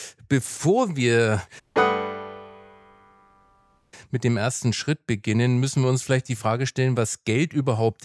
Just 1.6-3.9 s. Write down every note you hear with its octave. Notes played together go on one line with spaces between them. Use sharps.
G2 A3 B4 F#5 D#6